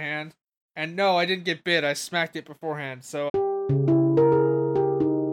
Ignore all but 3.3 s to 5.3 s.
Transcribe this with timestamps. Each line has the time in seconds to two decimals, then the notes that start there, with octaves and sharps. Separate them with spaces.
3.34 G4
3.69 C#3
3.88 E4
4.17 A#4
4.32 G#4
4.76 G4
5.00 D#4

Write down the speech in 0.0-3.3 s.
hand. And no, I didn't get bit. I smacked it beforehand. So